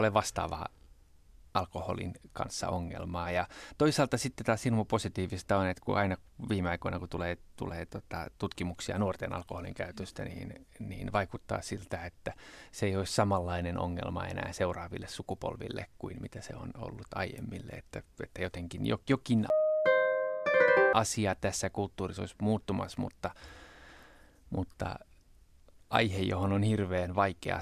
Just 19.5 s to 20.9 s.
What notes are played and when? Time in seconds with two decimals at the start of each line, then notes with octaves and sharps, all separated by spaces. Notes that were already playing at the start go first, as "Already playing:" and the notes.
Already playing: D#5
19.86 C5
20.46 D5
20.54 C5
20.60 B4
20.68 C5
20.77 G4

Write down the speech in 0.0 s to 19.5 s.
ole vastaavaa alkoholin kanssa ongelmaa. Ja toisaalta sitten taas sinun positiivista on, että kun aina viime aikoina, kun tulee, tulee tota, tutkimuksia nuorten alkoholin käytöstä, niin, niin vaikuttaa siltä, että se ei olisi samanlainen ongelma enää seuraaville sukupolville kuin mitä se on ollut aiemmille. Että, että jotenkin jokin